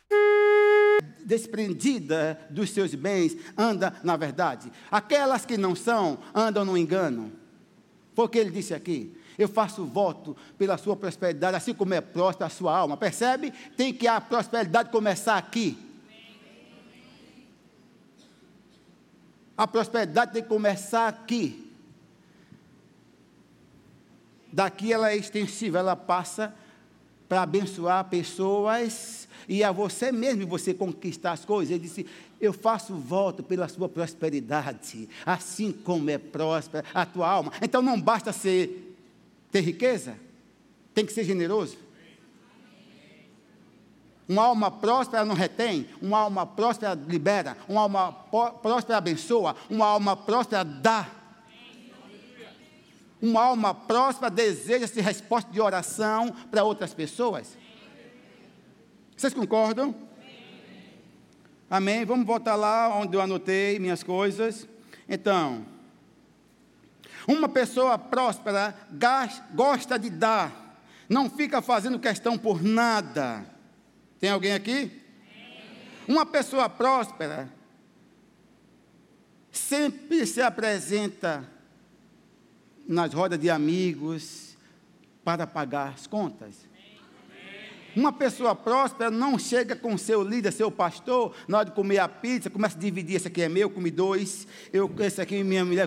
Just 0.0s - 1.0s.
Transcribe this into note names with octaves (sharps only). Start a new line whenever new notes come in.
G#4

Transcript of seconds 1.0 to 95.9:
desprendida dos seus bens, anda na verdade. Aquelas que não são, andam no engano. Foi o que ele disse aqui. Eu faço voto pela sua prosperidade, assim como é próspera a sua alma. Percebe? Tem que a prosperidade começar aqui. A prosperidade tem que começar aqui. Daqui ela é extensiva, ela passa para abençoar pessoas e a você mesmo você conquistar as coisas. Ele disse: Eu faço voto pela sua prosperidade, assim como é próspera a tua alma. Então não basta ser ter riqueza, tem que ser generoso. Uma alma próspera não retém, uma alma próspera libera, uma alma próspera abençoa, uma alma próspera dá. Uma alma próspera deseja-se resposta de oração para outras pessoas. Vocês concordam? Amém? Vamos voltar lá onde eu anotei minhas coisas. Então, uma pessoa próspera gosta de dar, não fica fazendo questão por nada. Tem alguém aqui? Uma pessoa próspera sempre se apresenta nas rodas de amigos para pagar as contas. Uma pessoa próspera não chega com seu líder, seu pastor, na hora de comer a pizza, começa a dividir, esse aqui é meu, comi dois, eu, esse aqui minha mulher